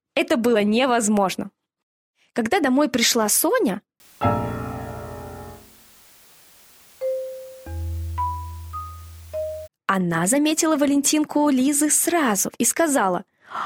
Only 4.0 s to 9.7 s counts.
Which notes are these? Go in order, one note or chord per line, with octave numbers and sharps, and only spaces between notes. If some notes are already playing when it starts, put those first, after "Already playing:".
F1 A#1 F5 G#5 A#5 E6
C5
E2
B5
D#6
D#5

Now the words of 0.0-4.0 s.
Это было невозможно». Когда домой пришла Соня,